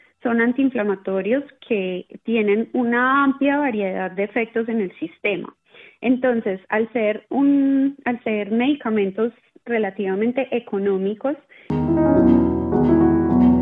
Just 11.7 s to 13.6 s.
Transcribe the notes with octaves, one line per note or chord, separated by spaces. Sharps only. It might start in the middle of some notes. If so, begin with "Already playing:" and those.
Already playing: E2 D#3 G#3
E4
D#4
C#4
E2 B2 F#3 E4
E2 D#3 G#3 F#4
E4
F#4
E2 B2 F#3